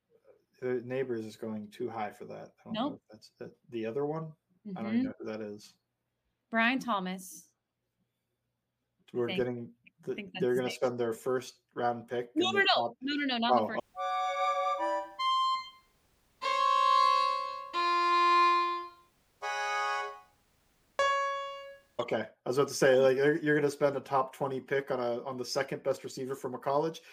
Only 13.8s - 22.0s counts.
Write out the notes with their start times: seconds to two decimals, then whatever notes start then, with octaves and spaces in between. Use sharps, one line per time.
13.97 C#5 F#5 D6
14.78 E4 D5 G5 B5
15.19 C6
16.42 C5 C#5
17.73 F4
19.43 G#4 C#5 D#5 F#5 B5 C#6
20.99 C#5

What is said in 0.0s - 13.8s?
The Nabers is going too high for that. I don't Nope. know that's the, the other one. I don't Mhm. even know who that is. Brian Thomas. We're getting the, they're going to spend their first round pick. No, no, no, top- no, no, no, not the Oh, first.